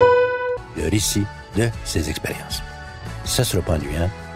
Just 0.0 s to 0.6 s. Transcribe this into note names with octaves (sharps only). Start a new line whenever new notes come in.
B4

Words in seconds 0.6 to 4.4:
le récit de ces expériences. Ça sera pas ennuyant.